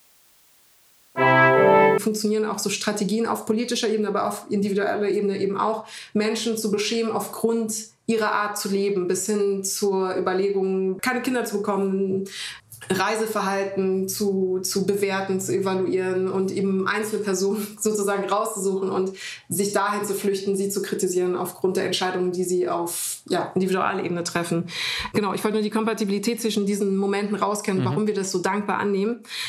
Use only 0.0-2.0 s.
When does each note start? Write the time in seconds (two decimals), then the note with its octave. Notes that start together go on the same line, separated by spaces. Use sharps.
1.18 C3 E4
1.56 A1 D3 G3 G4 A4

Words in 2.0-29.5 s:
funktionieren auch so Strategien auf politischer Ebene, aber auf individueller Ebene eben auch, Menschen zu beschämen aufgrund ihrer Art zu leben, bis hin zur Überlegung, keine Kinder zu bekommen, Reiseverhalten zu, zu bewerten, zu evaluieren und eben Einzelpersonen sozusagen rauszusuchen und sich dahin zu flüchten, sie zu kritisieren aufgrund der Entscheidungen, die sie auf ja, Individualebene treffen. Genau, ich wollte nur die Kompatibilität zwischen diesen Momenten rauskennen, mhm. warum wir das so dankbar annehmen.